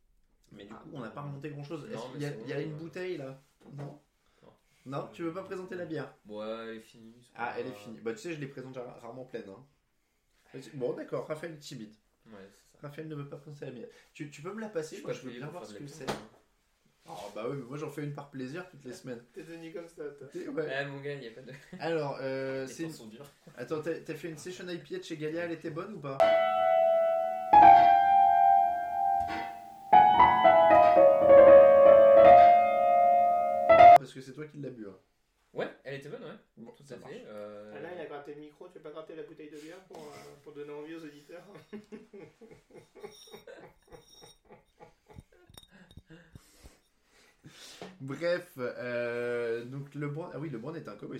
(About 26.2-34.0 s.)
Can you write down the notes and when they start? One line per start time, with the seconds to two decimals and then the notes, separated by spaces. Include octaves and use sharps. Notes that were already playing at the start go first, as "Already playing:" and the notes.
Already playing: E5 F#5
27.53 G#5
27.61 F5 G5
29.93 F#5 G#5
30.14 A#5
30.18 A5 B5
30.44 E5 F#5
30.70 D#5 F5
30.96 C#5 D#5
31.22 D5
31.29 C#5
31.37 C5 D5
31.47 C#5 D#5
31.85 D5 E5
32.17 E5
32.24 D#5 F5
33.69 E5
33.78 D#5 F5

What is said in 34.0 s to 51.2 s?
Parce que c'est toi qui l'as bu. hein. Ouais, elle était bonne, ouais. Bon, Tout ça à marche. fait. euh, Ah, là, il a gratté le micro, tu veux pas gratter la bouteille de bière pour, euh, pour donner envie aux auditeurs? Bref, euh, donc LeBron, ah oui, LeBron est un cowboy.